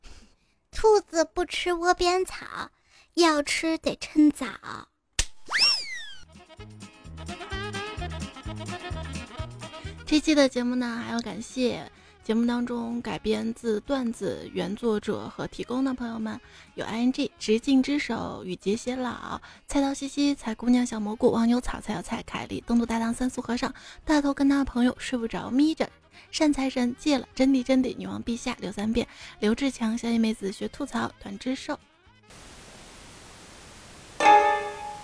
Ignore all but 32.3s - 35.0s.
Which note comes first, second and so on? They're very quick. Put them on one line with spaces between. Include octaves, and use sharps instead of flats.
D5 A4 G#4